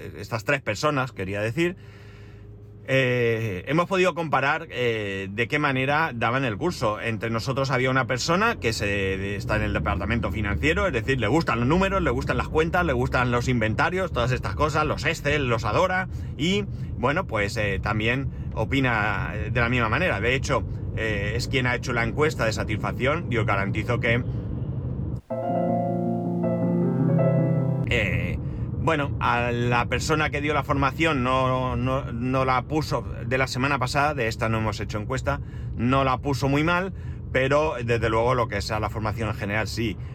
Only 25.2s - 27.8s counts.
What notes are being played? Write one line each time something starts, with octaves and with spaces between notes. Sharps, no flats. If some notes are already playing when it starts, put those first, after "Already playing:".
A#2 C5 E5
C#5 F5
F3
C5 E5
A#2 C#5 F5
F3
A#2
F3
A#2 C5 E5
F3
C3
E3
C#5
C3 C5 E5
E3
C3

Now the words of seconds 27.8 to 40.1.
bueno, a la persona que dio la formación no, no, la puso de la semana pasada, de esta no hemos hecho encuesta, no la puso muy mal, pero desde luego lo que sea la formación en general sí.